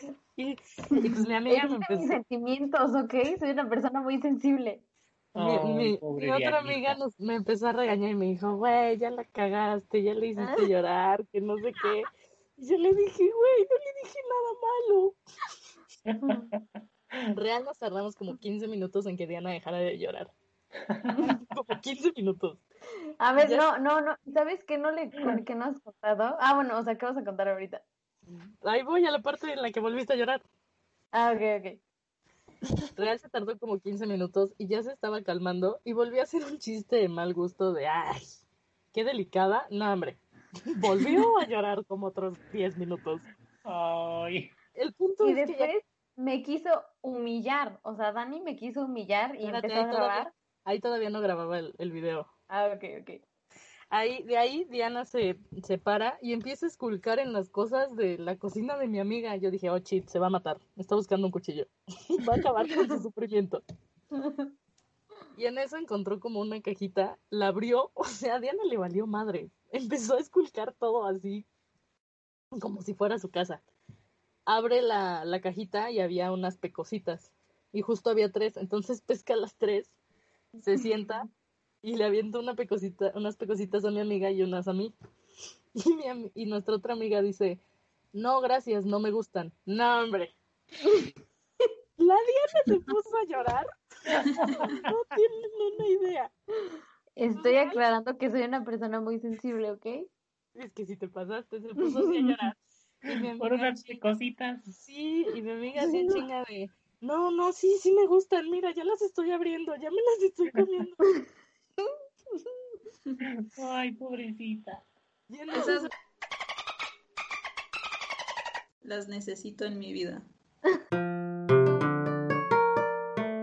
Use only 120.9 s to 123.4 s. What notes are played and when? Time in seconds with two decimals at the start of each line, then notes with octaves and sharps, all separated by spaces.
120.92 F3
121.49 C3
121.66 D4
121.81 D3
122.06 D5
122.30 C#5
122.51 A#4
122.77 D5
123.17 A3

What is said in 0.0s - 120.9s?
Y, y pues mi amiga me Evita mis empezó, sentimientos, ¿ok? Soy una persona muy sensible. mi, otra amiga nos, me empezó a regañar y me dijo, güey, ya la cagaste, ya le hiciste llorar, que no sé qué. Y yo le dije, güey, no le dije nada malo. Real nos tardamos como 15 minutos en que Diana dejara de llorar. como 15 minutos. A ver, Ya- no, no, no. ¿Sabes qué no le que no has contado? Ah, bueno, o sea, ¿qué vas a contar ahorita? Ahí voy a la parte en la que volviste a llorar. Ah, ok, ok. Real se tardó como 15 minutos y ya se estaba calmando y volvió a hacer un chiste de mal gusto de, ay, qué delicada. No, hombre, volvió a llorar como otros 10 minutos. Ay. El punto Y es que ya después me quiso humillar. O sea, Dani me quiso humillar y Espérate, empezó a grabar. Ahí todavía no grababa el, el video. Ah, ok, ok. Ahí, de ahí Diana se, se para y empieza a esculcar en las cosas de la cocina de mi amiga. Yo dije, oh shit, se va a matar. Está buscando un cuchillo. va a acabar con su sufrimiento. Y en eso encontró como una cajita, la abrió, o sea, a Diana le valió madre. Empezó a esculcar todo así, como si fuera su casa. Abre la, la cajita y había unas pecositas. Y justo había tres, entonces pesca las tres, se sienta y le avienta una pecosita, unas pecositas a mi amiga y unas a mí. Y, mi y nuestra otra amiga dice, no, gracias, no me gustan. No, hombre. La Diana se puso a llorar. No tienen una idea. Estoy aclarando que soy una persona muy sensible, ¿ok? Es que si te pasaste, se puso así a llorar. Y mi Por unas cositas. sí, y mi amiga bien chinga de, no, no, sí, sí me gustan, mira, ya las estoy abriendo, ya me las estoy comiendo. Ay, pobrecita. Esas las necesito en mi vida.